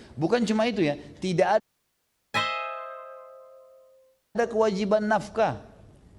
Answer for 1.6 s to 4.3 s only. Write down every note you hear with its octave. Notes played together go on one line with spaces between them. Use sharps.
C5 D#5 E5 G#5